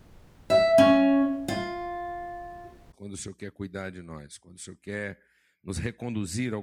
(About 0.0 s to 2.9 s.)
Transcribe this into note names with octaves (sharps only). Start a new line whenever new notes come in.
E5
C#4
F4